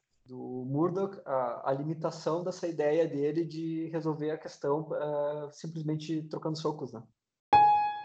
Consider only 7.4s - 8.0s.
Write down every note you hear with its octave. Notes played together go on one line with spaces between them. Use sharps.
G#5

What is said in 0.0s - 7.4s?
do Murdoch a, a limitação dessa ideia dele de resolver a questão uh, simplesmente trocando socos, né?